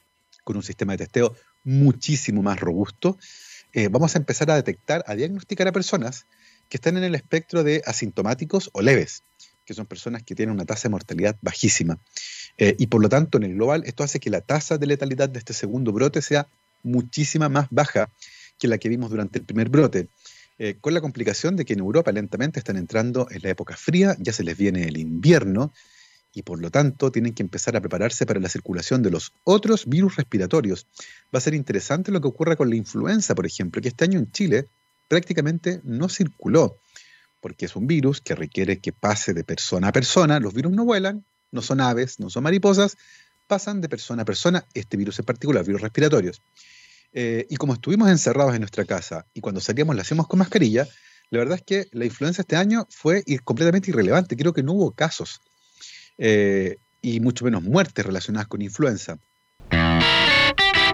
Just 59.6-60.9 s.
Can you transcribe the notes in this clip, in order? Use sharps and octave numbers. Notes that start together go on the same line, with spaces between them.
E2
E4 A#4
D4 C#5
G4
E4 G4